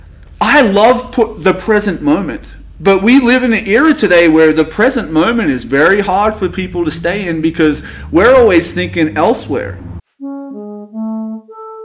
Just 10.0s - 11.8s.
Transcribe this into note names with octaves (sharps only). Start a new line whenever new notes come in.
C#4
G#3
A3
A4